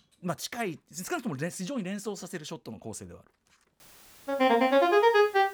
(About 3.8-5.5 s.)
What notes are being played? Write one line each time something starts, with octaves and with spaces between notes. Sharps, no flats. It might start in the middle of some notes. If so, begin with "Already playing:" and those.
C#4
C4
A#3
C4
C#4
F4
G#4
A#4
G#4
G4